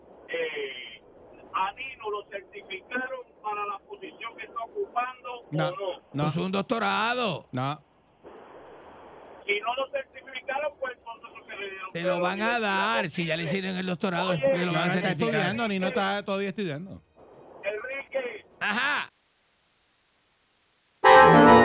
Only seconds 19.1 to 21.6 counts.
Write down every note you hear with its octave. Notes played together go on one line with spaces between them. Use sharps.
G4 A4 C5 G#5 A#5 B5
E2
A#3 D4 A4
A#2 B4 A#5